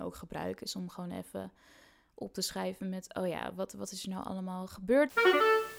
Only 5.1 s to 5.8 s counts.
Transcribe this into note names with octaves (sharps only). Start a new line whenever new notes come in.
A#4
F#4
D4
A4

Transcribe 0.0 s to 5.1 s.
ook gebruik, is om gewoon even op te schrijven met, oh ja, wat, wat is er nou allemaal gebeurd